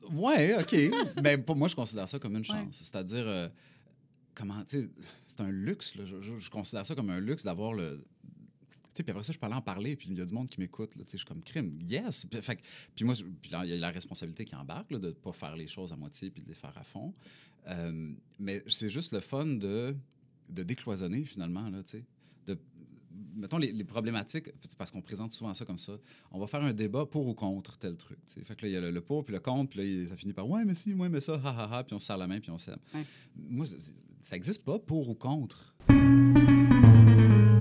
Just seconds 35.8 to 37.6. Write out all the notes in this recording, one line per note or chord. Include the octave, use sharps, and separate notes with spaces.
B2 C#4
D4
C#4
B3
A2 A#3
A#3
A#3
A3
G#3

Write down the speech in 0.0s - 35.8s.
Ouais, OK. ben, pour moi, je considère ça comme une chance. C'est-à-dire, euh, comment, tu sais, c'est un luxe. là. Je, je- je considère ça comme un luxe d'avoir le. Tu sais, puis après ça, je peux aller en parler, puis il y a du monde qui m'écoute. Tu sais, Je suis comme crime. Yes! Puis, fait que- puis moi, il y a la responsabilité qui embarque là, de ne pas faire les choses à moitié puis de les faire à fond. Euh, mais c'est juste le fun de, de décloisonner, finalement, là, tu sais. De, mettons les, les problématiques, parce qu'on présente souvent ça comme ça. On va faire un débat pour ou contre tel truc. tu sais. Fait que là, il y a le, le pour puis le contre, puis là, ça finit par ouais, mais si, ouais, mais ça, ha, ha, ha, puis on se serre la main, puis on s'aime. Ouais. Moi, ça n'existe pas pour ou contre.